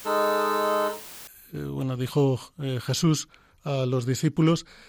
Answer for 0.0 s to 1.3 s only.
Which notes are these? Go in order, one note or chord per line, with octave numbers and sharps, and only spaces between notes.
G#3 D#4 A4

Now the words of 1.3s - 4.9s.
eh, bueno, dijo eh, Jesús a los discípulos,